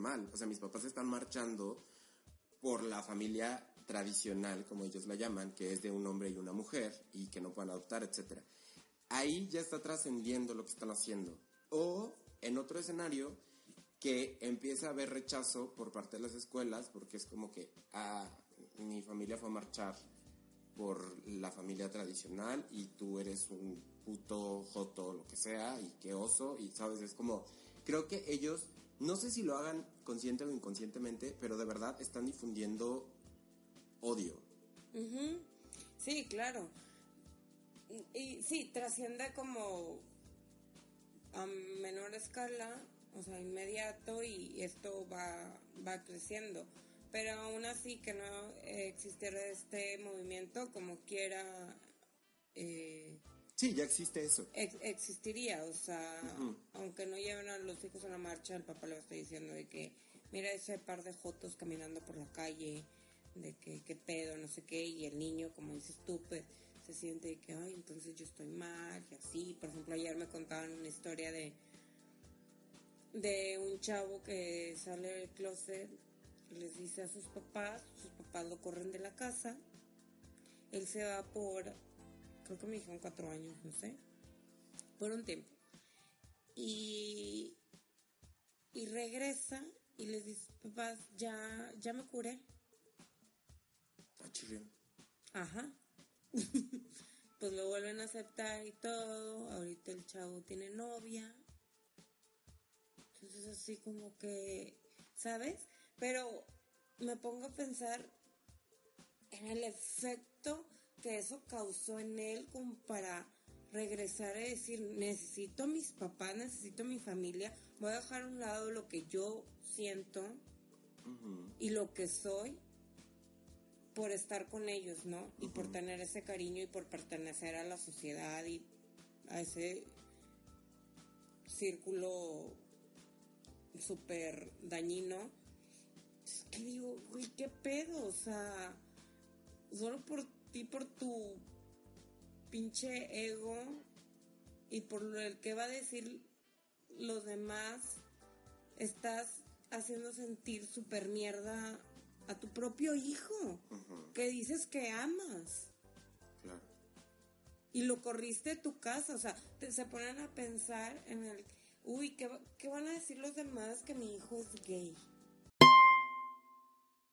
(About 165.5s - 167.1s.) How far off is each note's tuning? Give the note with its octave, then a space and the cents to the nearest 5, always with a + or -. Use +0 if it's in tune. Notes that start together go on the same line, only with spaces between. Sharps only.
C6 +10